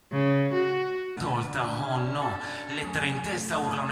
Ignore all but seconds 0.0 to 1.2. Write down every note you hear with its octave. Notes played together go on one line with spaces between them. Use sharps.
C#3
F#4